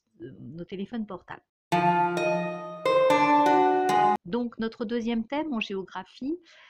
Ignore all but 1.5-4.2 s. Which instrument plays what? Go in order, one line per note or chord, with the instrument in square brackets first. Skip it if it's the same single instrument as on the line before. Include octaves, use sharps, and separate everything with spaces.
[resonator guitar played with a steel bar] F3
D#5
C5
D4
F#4
G#3